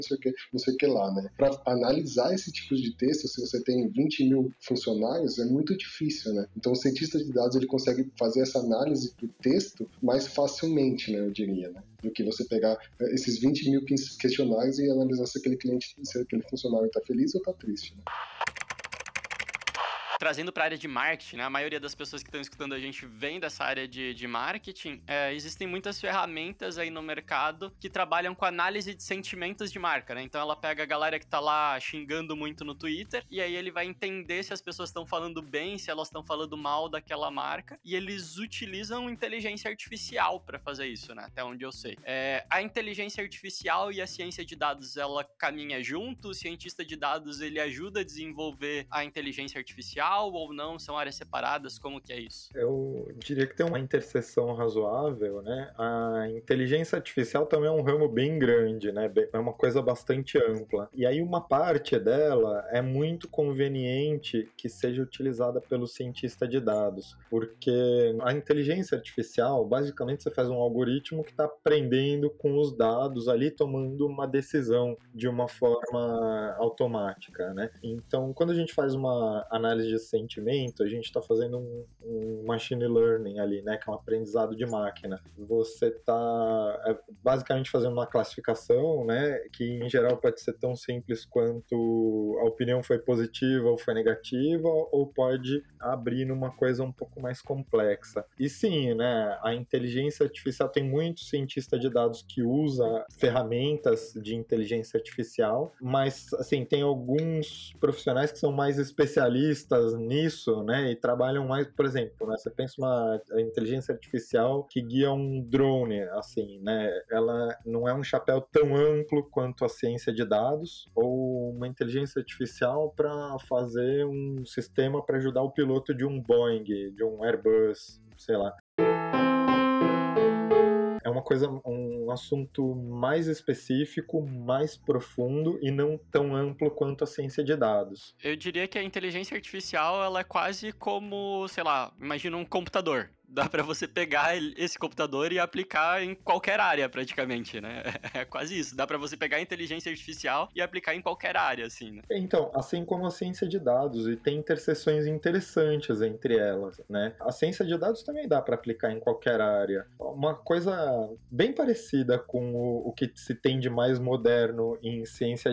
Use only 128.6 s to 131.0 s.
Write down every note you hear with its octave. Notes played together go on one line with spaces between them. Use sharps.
E3 A4
C4
C4
E3
A3
A3 G#4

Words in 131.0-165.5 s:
É uma coisa, um assunto mais específico, mais profundo e não tão amplo quanto a ciência de dados. Eu diria que a inteligência artificial, ela é quase como, sei lá, imagina um computador dá para você pegar esse computador e aplicar em qualquer área, praticamente, né? É quase isso. Dá para você pegar a inteligência artificial e aplicar em qualquer área, assim, né? Então, assim como a ciência de dados, e tem interseções interessantes entre elas, né? A ciência de dados também dá para aplicar em qualquer área. Uma coisa bem parecida com o, o que se tem de mais moderno em ciência